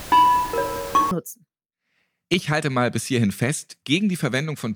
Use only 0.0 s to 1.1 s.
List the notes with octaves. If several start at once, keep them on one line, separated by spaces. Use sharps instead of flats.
D#4 B5
A#4 C#5
D#4 C#6